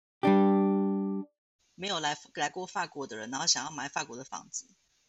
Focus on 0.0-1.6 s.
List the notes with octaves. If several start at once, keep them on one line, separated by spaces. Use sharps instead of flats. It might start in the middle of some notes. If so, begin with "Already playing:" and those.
G3 D4 G4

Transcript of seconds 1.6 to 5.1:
没有来来过法国的人，然后想要买法国的房子，